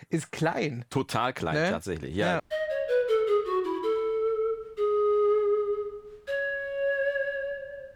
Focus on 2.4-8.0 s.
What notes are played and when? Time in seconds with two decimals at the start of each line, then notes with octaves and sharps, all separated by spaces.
2.51 D#5
2.70 C#5
2.88 B4
3.08 A4
3.27 G#4
3.45 F#4
3.64 E4
3.83 A4
4.77 G#4
6.27 C#5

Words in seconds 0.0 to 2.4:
ist klein. Total klein, Ne? tatsächlich. Ja, Ja.